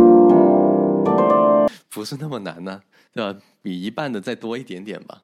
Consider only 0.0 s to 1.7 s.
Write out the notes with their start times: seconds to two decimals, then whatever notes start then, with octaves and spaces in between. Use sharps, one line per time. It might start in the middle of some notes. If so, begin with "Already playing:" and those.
Already playing: G2 F3 A#3 C5
0.29 C3 E3 G3
1.05 D3 A3 D5
1.18 C5
1.30 D5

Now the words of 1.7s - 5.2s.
不是那么难呢，对吧？比一半的再多一点点吧。